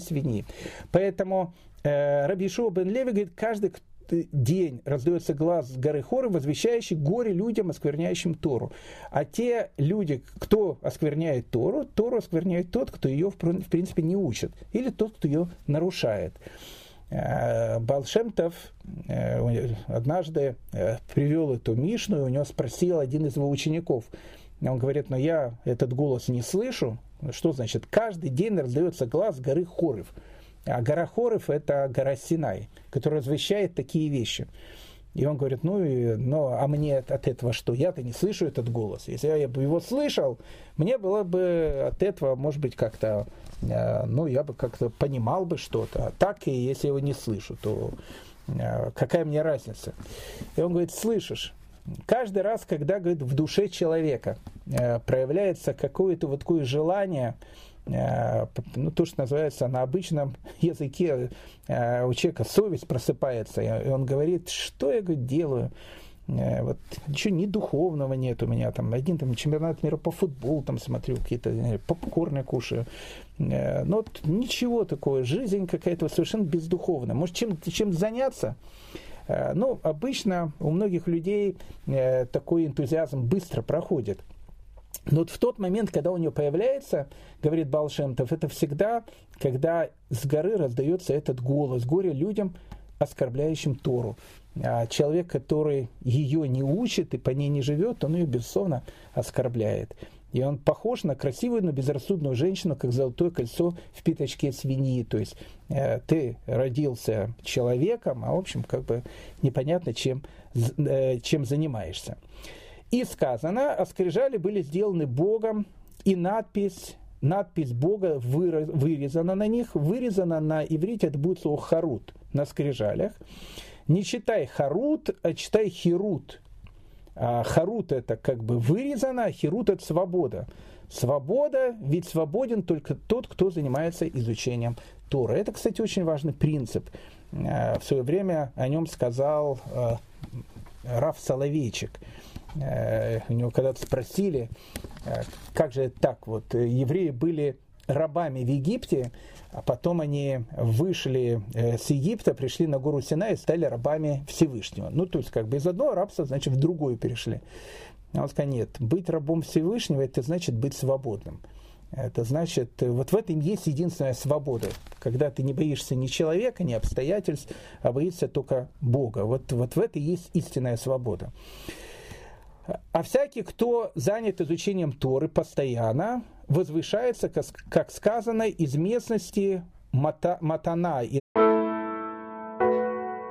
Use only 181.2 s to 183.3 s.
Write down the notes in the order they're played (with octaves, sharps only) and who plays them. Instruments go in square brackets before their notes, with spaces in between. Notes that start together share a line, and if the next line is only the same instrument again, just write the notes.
[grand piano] A3 E4 A4
A3 F#4 B4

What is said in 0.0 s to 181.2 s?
свиньи. Поэтому э, Раби Шуа бен Леви говорит, каждый, день раздается глаз с горы Хоры, возвещающий горе людям, оскверняющим Тору. А те люди, кто оскверняет Тору, Тору оскверняет тот, кто ее, в принципе, не учит, или тот, кто ее нарушает. Э, Балшемтов э, однажды э, привел эту Мишну, и у него спросил один из его учеников. Он говорит, но я этот голос не слышу. Что значит? Каждый день раздается глаз горы Хоров. А гора Хоров– это гора Синай, которая возвещает такие вещи. И он говорит, ну, ну а мне от этого что? Я-то не слышу этот голос. Если я бы его слышал, мне было бы от этого, может быть, как-то, э, ну, я бы как-то понимал бы что-то. А так, и если я его не слышу, то э, какая мне разница? И он говорит, слышишь, каждый раз, когда, говорит, в душе человека э, проявляется какое-то вот такое желание ну, то, что называется на обычном языке, э, у человека совесть просыпается, и он говорит, что я говорит, делаю, э, вот ничего ни духовного нет у меня, там один там чемпионат мира по футболу там смотрю, какие-то попкорны кушаю, но вот ничего такого, жизнь какая-то совершенно бездуховная, может чем, чем заняться? Ну, обычно у многих людей такой энтузиазм быстро проходит– но вот в тот момент, когда у нее появляется, говорит Балшемтов, это всегда, когда с горы раздается этот голос, горе людям, оскорбляющим Тору. А человек, который ее не учит и по ней не живет, он ее, безусловно, оскорбляет. И он похож на красивую, но безрассудную женщину, как золотое кольцо в пятачке свиньи. То есть э, ты родился человеком, а в общем, как бы непонятно, чем, э, чем занимаешься. И сказано, скрижали были сделаны Богом, и надпись, надпись Бога вырезана на них, вырезана на иврите, это будет слово харут на скрижалях. Не читай харут, а читай хирут. А харут это как бы вырезано, а хирут это свобода. Свобода, ведь свободен только тот, кто занимается изучением Тора. Это, кстати, очень важный принцип. А, в свое время о нем сказал а, Раф Соловейчик– Э, у него когда-то спросили, э, как же так, вот евреи были рабами в Египте, а потом они вышли э, с Египта, пришли на гору Сина и стали рабами Всевышнего. Ну, то есть, как бы из одного рабства, значит, в другое перешли. А он сказал, нет, быть рабом Всевышнего, это значит быть свободным. Это значит, вот в этом есть единственная свобода, когда ты не боишься ни человека, ни обстоятельств, а боишься только Бога. Вот, вот в этом есть истинная свобода. А всякий, кто занят изучением Торы постоянно, возвышается, как сказано, из местности Мата, Матана и